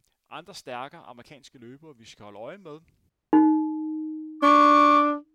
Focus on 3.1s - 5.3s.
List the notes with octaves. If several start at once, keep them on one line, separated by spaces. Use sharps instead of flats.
D#4
D4 C#6 D6